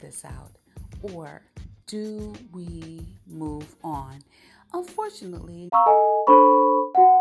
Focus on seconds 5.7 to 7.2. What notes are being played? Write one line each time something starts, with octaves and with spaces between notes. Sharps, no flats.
F5 A#5 C#6 E6
A4 D#5 G#5
D4 A4 C5 B5 C#6
F#4 F#5